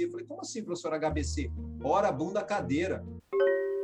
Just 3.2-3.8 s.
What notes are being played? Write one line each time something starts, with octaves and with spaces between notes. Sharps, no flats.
G4
C#5
F4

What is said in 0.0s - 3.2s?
Eu falei, como assim, professor HBC? Hora, bunda, cadeira.